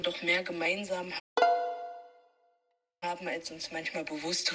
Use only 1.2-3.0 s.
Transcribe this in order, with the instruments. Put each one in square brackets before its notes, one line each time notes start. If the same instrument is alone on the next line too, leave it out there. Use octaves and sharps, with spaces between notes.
[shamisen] B4 F5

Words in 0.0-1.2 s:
doch mehr gemeinsam